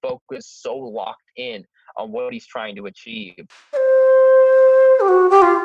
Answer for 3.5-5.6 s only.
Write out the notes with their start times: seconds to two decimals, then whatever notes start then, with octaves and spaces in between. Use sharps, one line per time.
3.73 D5
3.77 C5
5.01 G4
5.08 F#4
5.30 G4
5.42 F4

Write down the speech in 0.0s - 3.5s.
focused, so locked in on what he's trying to achieve.